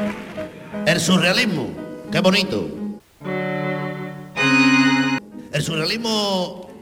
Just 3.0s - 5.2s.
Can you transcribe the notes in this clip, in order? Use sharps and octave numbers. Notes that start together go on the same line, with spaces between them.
D3 F#3
C#3 C4 G#4 A#5 D#6 F#6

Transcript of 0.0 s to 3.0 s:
El surrealismo, qué bonito.